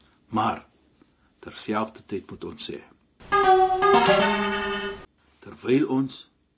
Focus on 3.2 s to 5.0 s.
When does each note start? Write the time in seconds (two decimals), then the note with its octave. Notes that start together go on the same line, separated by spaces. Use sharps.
3.32 G4
3.43 F#4
3.82 G4
3.93 A3
4.07 F#3
4.20 G3